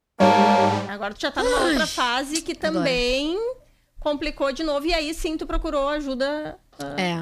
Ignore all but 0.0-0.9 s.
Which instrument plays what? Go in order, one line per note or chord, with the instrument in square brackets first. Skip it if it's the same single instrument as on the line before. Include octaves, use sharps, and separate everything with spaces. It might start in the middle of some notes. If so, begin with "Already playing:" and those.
[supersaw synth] G#2 G3 [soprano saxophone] A#3 [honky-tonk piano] C#5 [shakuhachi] A5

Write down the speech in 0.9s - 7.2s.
Agora tu já tá numa Ai, outra fase que também agora. complicou de novo. E aí sim tu procurou ajuda é.